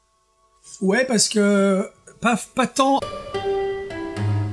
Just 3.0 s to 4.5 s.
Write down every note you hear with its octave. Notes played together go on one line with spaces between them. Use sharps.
D5
G4
E4
G#2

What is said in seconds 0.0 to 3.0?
Ouais, parce que pas pas tant.